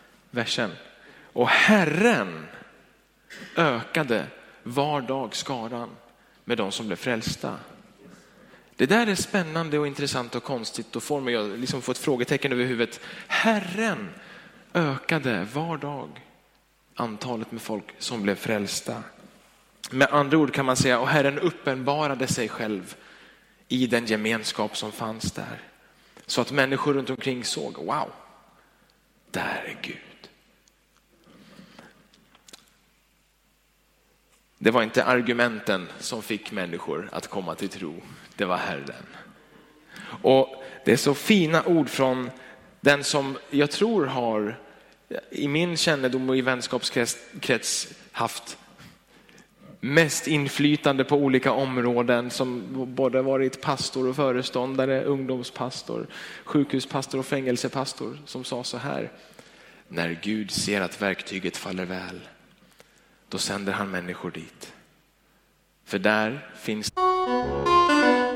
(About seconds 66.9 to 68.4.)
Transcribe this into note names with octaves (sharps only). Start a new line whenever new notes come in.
F#4
B3
C#2
F4
D4
B3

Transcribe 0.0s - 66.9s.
versen? Och Herren ökade var dag skadan med de som blev frälsta. Det där är spännande och intressant och konstigt. och får man liksom få ett frågetecken över huvudet. Herren ökade var dag antalet med folk som blev frälsta. Med andra ord kan man säga, och Herren uppenbarade sig själv i den gemenskap som fanns där. Så att människor runt omkring såg, wow, där är Gud. Det var inte argumenten som fick människor att komma till tro, det var Herren. Och Det är så fina ord från den som jag tror har i min kännedom och i vänskapskrets haft mest inflytande på olika områden som både varit pastor och föreståndare, ungdomspastor, sjukhuspastor och fängelsepastor som sa så här. När Gud ser att verktyget faller väl då sänder han människor dit. För där finns